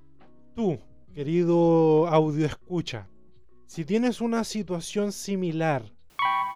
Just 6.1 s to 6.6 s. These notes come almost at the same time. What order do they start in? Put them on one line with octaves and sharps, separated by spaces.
C#6 B5 G5